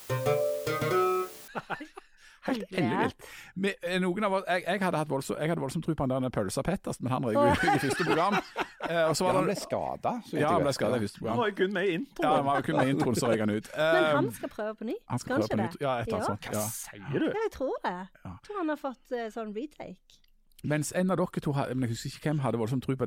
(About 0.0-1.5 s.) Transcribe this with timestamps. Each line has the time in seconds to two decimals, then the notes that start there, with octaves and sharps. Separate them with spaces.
0.10 C3
0.26 D3
0.67 D#3
0.81 D#3
0.91 F#3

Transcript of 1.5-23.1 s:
Helt ellevilt. Eh, Noen av oss, jeg, jeg hadde hatt voldsom, jeg hadde voldsom tro på han der Pølsa Pettersen, men han røyk jo i første program. Eh, og så Ja, han ble det, skada. ja, han ble skadet i første Han program. var jo kun med i Ja, han var jo kun med i introen, så røyk han ut. Men Eh, han skal prøve på ny. han skal skal prøve på ikke nytt. Ja, et eller annet Ja. sånt. Hva sier du? Ja, jeg tror det. Jeg tror han har fått uh, sånn retake. Mens en av dere to, hadde- men jeg husker ikke hvem hadde voldsomt tro på